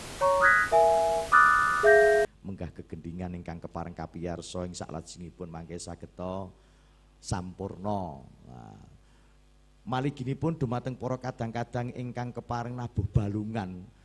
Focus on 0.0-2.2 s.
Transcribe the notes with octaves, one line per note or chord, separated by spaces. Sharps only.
C#5 A#5 C#6
D#6 F6 F#6 G#6 A#6 B6
A#4 E5 G#5
B5 D6 D#6 F6 F#6 A6
G#4 E5 F5 G6 A#6